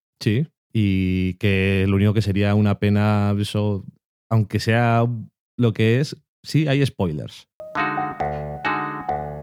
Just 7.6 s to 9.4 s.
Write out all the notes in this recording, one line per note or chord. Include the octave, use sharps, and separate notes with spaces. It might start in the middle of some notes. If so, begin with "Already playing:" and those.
Already playing: D#5
D3 G#3 D#4 F#4 F5
F#5
D2 F#5
D3 G#3 D#4 F#4 G#5
D2 F#5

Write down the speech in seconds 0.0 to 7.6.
Sí, y que lo único que sería una pena, eso, aunque sea lo que es, sí hay spoilers.